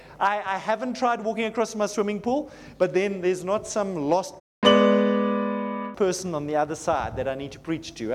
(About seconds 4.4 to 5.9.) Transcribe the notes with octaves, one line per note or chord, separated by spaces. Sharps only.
G#3 B3 D5 F#7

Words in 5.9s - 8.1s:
person on the other side that I need to preach to.